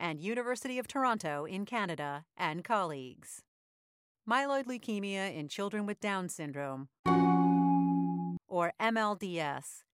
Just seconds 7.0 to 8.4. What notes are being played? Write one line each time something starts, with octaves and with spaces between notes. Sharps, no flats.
F3 C4 C#4 F4 F#4 F#5 G#5